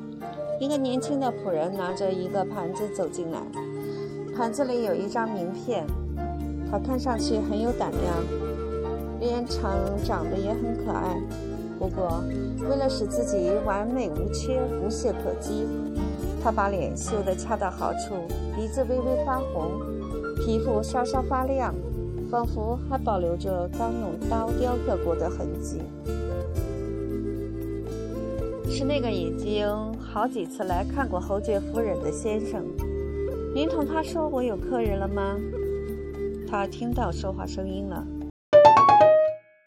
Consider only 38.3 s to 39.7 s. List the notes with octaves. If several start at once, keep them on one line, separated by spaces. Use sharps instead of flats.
D5
A5
C#6
G#5
D#5